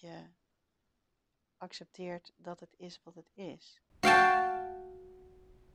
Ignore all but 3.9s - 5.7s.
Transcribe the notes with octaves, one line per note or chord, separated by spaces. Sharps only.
F#4 F5 G5 A5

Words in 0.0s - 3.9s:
je accepteert dat het is wat het is.